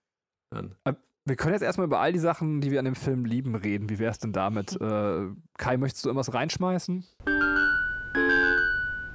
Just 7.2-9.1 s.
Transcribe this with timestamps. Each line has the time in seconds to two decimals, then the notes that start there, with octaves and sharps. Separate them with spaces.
7.27 D4 G4 G6
7.41 F6
7.56 F#6
8.15 C#4 F4 A4 G#6
8.29 G6
8.43 F#6
8.58 F#6